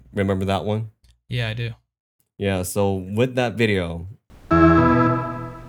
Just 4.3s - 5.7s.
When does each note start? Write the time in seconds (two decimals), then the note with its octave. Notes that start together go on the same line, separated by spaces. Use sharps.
4.51 E2 E4
4.78 B2